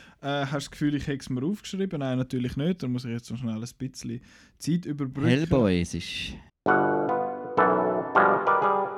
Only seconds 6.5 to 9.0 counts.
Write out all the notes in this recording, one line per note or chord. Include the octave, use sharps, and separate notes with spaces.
G1 B2 F#5
B3 F4
B1 F#2 E3 A4
G2 B2 F3 G3 G#3
G4 A#4 B4 D5 D#5
G3 G#4